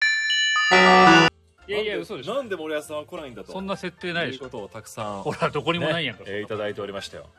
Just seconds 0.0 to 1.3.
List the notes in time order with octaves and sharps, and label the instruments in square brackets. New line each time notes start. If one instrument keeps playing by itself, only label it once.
[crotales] A6 D7
F#7
D#6
[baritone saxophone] F#3 [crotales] B6 D7
[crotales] D6
[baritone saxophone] E3 [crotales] D#6 F#6 F7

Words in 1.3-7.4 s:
いやいや、嘘でしょ。なんで森保さんは来ないんだと。そんな設定ないでしょ。いうことをたくさん。ほら、どこにもないやんか。ねえーいただいておりましたよ。